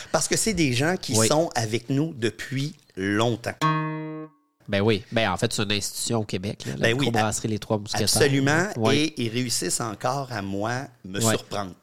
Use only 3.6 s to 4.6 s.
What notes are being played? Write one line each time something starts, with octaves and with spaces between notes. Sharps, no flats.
D#3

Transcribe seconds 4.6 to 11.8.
Ben oui. Ben en fait, c'est une institution au Québec, là, la Ben oui, Les Trois Mousquetaires. Absolument. Et ils réussissent encore à moi me surprendre.